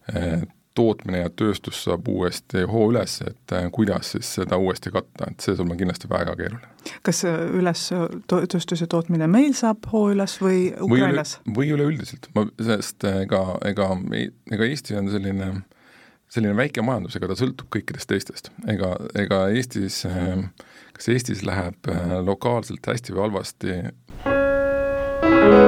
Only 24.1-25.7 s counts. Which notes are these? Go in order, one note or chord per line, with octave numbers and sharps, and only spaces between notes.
C#4
E4
C#4
G#3
B3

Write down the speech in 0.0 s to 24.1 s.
tootmine ja tööstus saab uuesti hoo üles, et äh, kuidas siis seda uuesti katta, et see saab kindlasti väga keeruline. kas äh, üles, tööstuse tootmine meil saab hoo üles või Ukrainas? või üleüldiselt, ma, sest ega, ega, ega Eesti on selline, selline väike majandus, ega ta sõltub kõikidest teistest. ega, ega Eestis, kas Eestis läheb äh, lokaalselt hästi või halvasti,